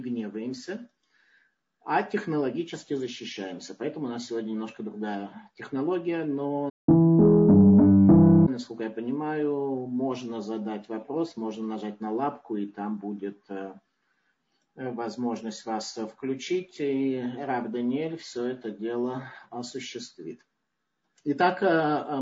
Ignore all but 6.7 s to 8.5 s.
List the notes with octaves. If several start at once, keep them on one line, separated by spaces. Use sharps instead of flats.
E3
G#3
G2
G2
E3